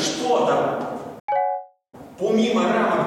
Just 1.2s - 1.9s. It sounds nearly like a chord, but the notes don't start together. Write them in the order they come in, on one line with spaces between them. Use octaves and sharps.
G#5 C#5 F#5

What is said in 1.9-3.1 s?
помимо рамок